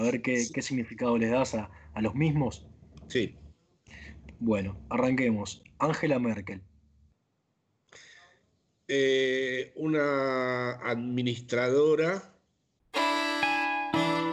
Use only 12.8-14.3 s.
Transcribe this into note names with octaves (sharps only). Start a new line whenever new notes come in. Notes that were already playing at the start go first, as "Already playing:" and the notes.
D4 E4
G#5
E3 D4 E4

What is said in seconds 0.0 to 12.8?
ver qué, qué significado les das a, a los mismos. Sí. Bueno, arranquemos. Angela Merkel. Eh, una administradora